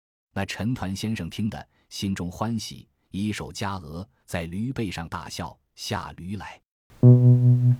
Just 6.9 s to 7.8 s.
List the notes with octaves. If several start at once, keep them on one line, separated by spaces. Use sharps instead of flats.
B2